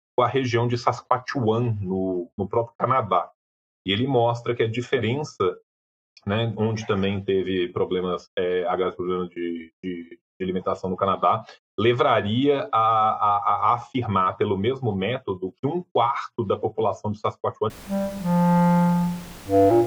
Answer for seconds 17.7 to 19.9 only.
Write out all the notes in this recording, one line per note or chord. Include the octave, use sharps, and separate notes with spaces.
G3
F3
G2
A#2